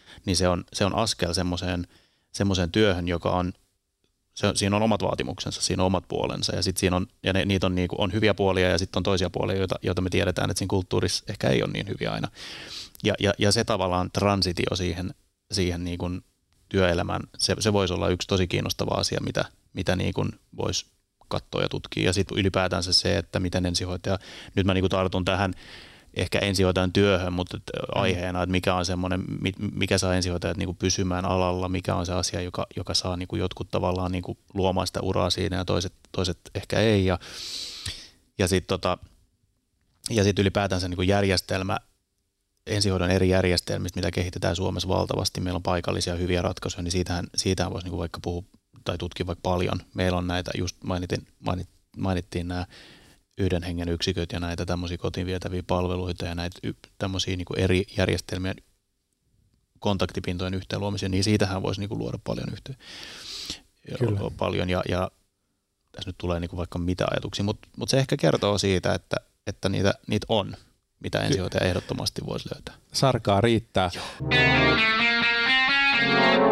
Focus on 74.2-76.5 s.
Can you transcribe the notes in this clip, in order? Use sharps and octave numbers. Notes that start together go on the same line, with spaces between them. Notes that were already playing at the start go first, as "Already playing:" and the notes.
Already playing: D2 C3 D#3
B3
A#3
A3
A#3
A#3
C4
C#4
C#3 F#3 A3 A#3 C4